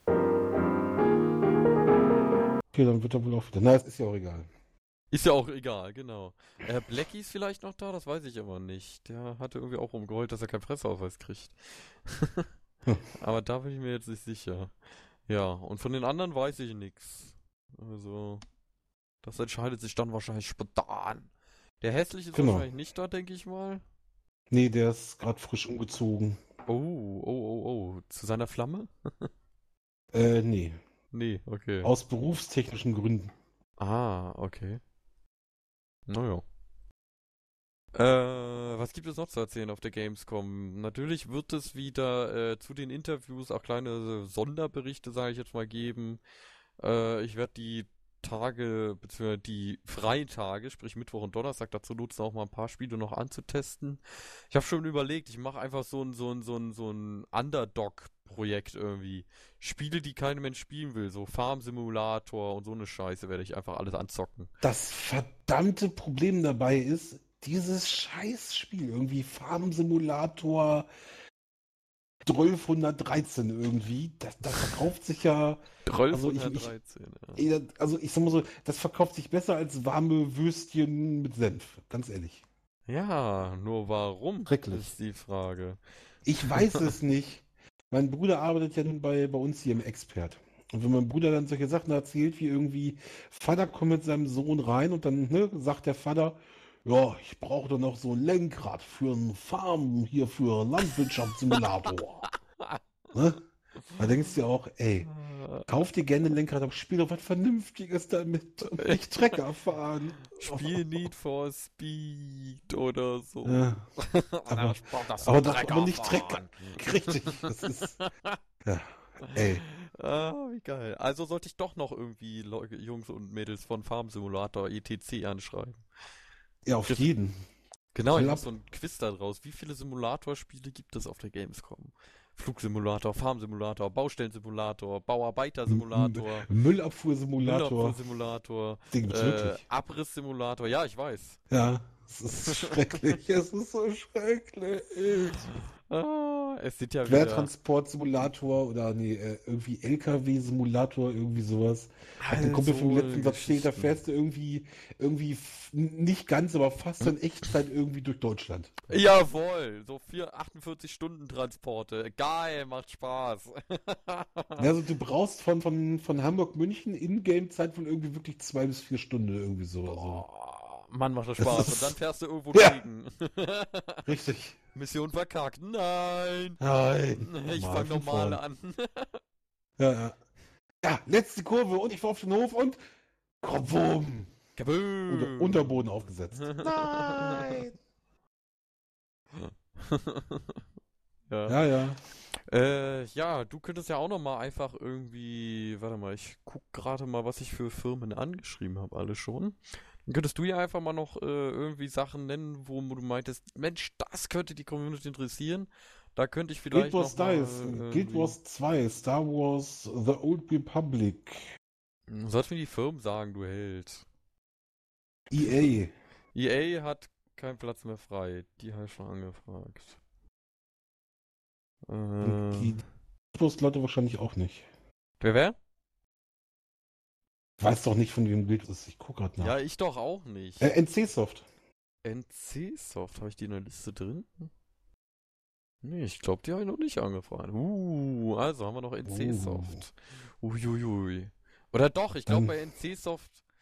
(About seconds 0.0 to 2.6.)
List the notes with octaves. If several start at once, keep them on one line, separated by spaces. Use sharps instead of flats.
G2 F3 C4 D#4 G4 A#4
G2 F3 C4 D#4 G4
D#3 A#3 F4 G#4
D#3 A#3 F4 G4
G#4
A#4
G#4
F2 C3 G3 A#3 G#4
A#4
C3 G3 A#3 A#4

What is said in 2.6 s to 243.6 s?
Okay, dann wird er wohl auch wieder. Na, es ist ja auch egal. Ist ja auch egal, genau. Äh, Blackie ist vielleicht noch da, das weiß ich aber nicht. Der hatte irgendwie auch rumgeheult, dass er keinen Presseausweis kriegt. aber da bin ich mir jetzt nicht sicher. Ja, und von den anderen weiß ich nichts. Also, das entscheidet sich dann wahrscheinlich spontan. Der hässliche ist genau. wahrscheinlich nicht da, denke ich mal. Nee, der ist gerade frisch umgezogen. Oh, oh, oh, oh. Zu seiner Flamme? äh, nee. Nee, okay. Aus berufstechnischen Gründen. Ah, okay. Naja. Äh, was gibt es noch zu erzählen auf der Gamescom? Natürlich wird es wieder äh, zu den Interviews auch kleine Sonderberichte, sage ich jetzt mal, geben. Äh, ich werde die Tage, beziehungsweise die freien Tage, sprich Mittwoch und Donnerstag, dazu nutzen, auch mal ein paar Spiele noch anzutesten. Ich habe schon überlegt, ich mache einfach so ein, so ein, so ein, so ein Underdog-Projekt irgendwie. Spiele, die kein Mensch spielen will, so Farm-Simulator und so eine Scheiße werde ich einfach alles anzocken. Das verdammte Problem dabei ist, dieses Scheißspiel, irgendwie Farm-Simulator, 1213 irgendwie. Das, das verkauft sich ja. 1213, also ich, ich, ja. Also ich sag mal so, das verkauft sich besser als warme Würstchen mit Senf, ganz ehrlich. Ja, nur warum? Schrecklich. Ist die Frage. Ich weiß es nicht. Mein Bruder arbeitet ja nun bei, bei uns hier im Expert. Und wenn mein Bruder dann solche Sachen erzählt, wie irgendwie, Vater kommt mit seinem Sohn rein und dann ne, sagt der Vater, ja, ich brauche doch noch so ein Lenkrad für ein Farm hier für Landwirtschaftssimulator. ne? Da denkst du dir auch, ey, kauf dir gerne ein Lenkrad, aber spiel doch was Vernünftiges damit und nicht Trecker fahren. Spiel Need for Speed oder so. Ja. aber, aber, doch aber nicht Trecker. Richtig, das ist, ja, ey. Ah, wie geil. Also sollte ich doch noch irgendwie Jungs und Mädels von Farm Simulator ETC anschreiben. Ja, auf jeden. Genau, ich habe so ein Quiz da draus. Wie viele Simulatorspiele gibt es auf der Gamescom? Flugsimulator, Farmsimulator, Baustellensimulator, Bauarbeitersimulator, Müllabfuhrsimulator, Müllabfuhrsimulator, äh, Abrisssimulator. Ja, ich weiß. Ja, es ist schrecklich. es ist so schrecklich. Ah, es sieht ja Quertransport-Simulator oder nee, äh, irgendwie LKW-Simulator, irgendwie sowas. Hat ein Kumpel vom letzten Satz steht, da fährst du irgendwie, irgendwie nicht ganz, aber fast in Echtzeit irgendwie durch Deutschland. Jawohl, so vier 48 Stunden Transporte. Geil, macht Spaß. also du brauchst von, von, von Hamburg München In-Game-Zeit von irgendwie wirklich zwei bis vier Stunden irgendwie so. Also. Mann, macht das Spaß. Und dann fährst du irgendwo ja. gegen. Richtig. Mission verkackt. Nein. Nein. Ich fange nochmal an. ja, ja. Ja, letzte Kurve und ich war auf den Hof und. Kaboom. Unter, Unterboden aufgesetzt. Nein. ja. Ja, ja. Äh, ja, du könntest ja auch noch mal einfach irgendwie, warte mal, ich guck gerade mal, was ich für Firmen angeschrieben habe, alle schon. Könntest du ja einfach mal noch äh, irgendwie Sachen nennen, wo du meintest, Mensch, das könnte die Community interessieren. Da könnte ich vielleicht. Guild Wars mal, irgendwie- Guild Wars 2, Star Wars The Old Republic, Sollst mir die Firmen sagen, du Held. EA. EA hat keinen Platz mehr frei. Die habe ich schon angefragt. Äh, die Guild Wars Leute wahrscheinlich auch nicht. wer wer? Ich weiß doch nicht, von wem Guild ist. Ich gucke gerade nach. Ja, ich doch auch nicht. Äh, NC Soft. NC Soft, habe ich die in der Liste drin? Nee, ich glaube, die habe ich noch nicht angefragt. Uh, also haben wir noch NC Uh. Uiuiui. Oder doch, ich glaube bei NC Soft.